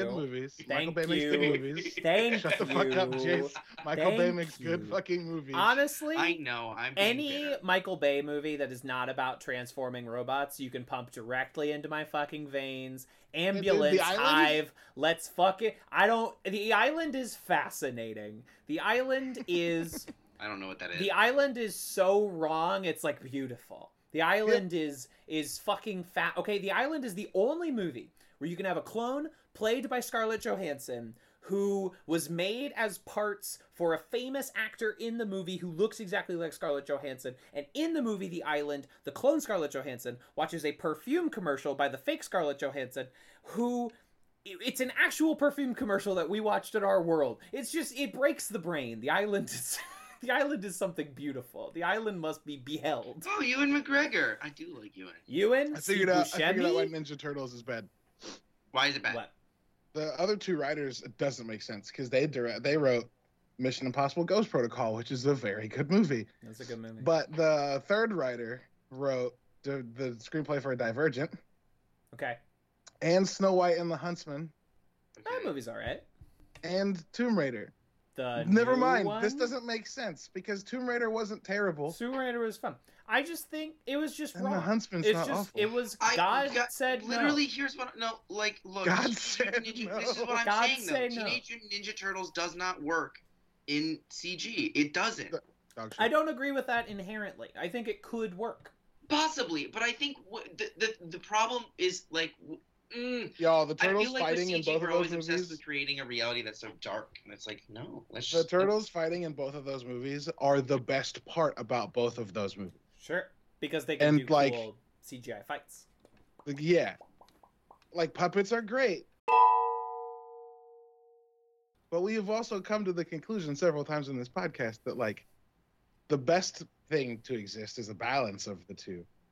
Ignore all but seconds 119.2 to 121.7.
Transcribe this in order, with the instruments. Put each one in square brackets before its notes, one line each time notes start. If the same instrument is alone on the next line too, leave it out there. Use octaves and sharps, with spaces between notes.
[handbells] A#4 F#5 [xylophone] A5 B5 E7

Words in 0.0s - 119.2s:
good movies. Michael Thank Bay makes good movies. Thank Shut the you. fuck up, Jace. Michael Bay Thank makes good fucking movies. Honestly, I know. I'm any bitter. Michael Bay movie that is not about transforming robots, you can pump directly into my fucking veins. Ambulance, The Island? Hive, let's fuck it. I don't. The island is fascinating. The island is. I don't know what that is. the island is so wrong. It's like beautiful. The island is is fucking fat. Okay, the island is the only movie where you can have a clone played by Scarlett Johansson who was made as parts for a famous actor in the movie who looks exactly like Scarlett Johansson. And in the movie The Island, the clone Scarlett Johansson watches a perfume commercial by the fake Scarlett Johansson who it's an actual perfume commercial that we watched in our world. It's just it breaks the brain. The island is the island is something beautiful. The island must be beheld. oh, Ewan McGregor. I do like Ewan. Ewan, I figured out. I Steve figured out why Ninja Turtles is bad. Why is it bad? What? The other two writers it doesn't make sense because they direct, they wrote Mission Impossible: Ghost Protocol, which is a very good movie. That's a good movie. But the third writer wrote the, the screenplay for Divergent okay, and Snow White and the Huntsman that movie's all right. and Tomb Raider. The Never new mind. one? This doesn't make sense because Tomb Raider wasn't terrible. Tomb Raider was fun. I just think it was just And wrong. the Huntsman's it's not just awful. it was I God got- said literally. no. Here's what no like. Look, God Teenage said Ninja- no. This is what I'm God saying though. said no. Teenage Mutant Ninja Turtles does not work in CG. It doesn't. I don't agree with that inherently. I think it could work. Possibly, but I think what the, the the problem is like. w- Mm, Y'all, the turtles like fighting with in both of those movies. with creating a reality that's so dark, and it's like, no, let's The just turtles fighting in both of those movies are the best part about both of those movies. Sure, because they can And, do like- cool CGI fights. Like, yeah, like puppets are great,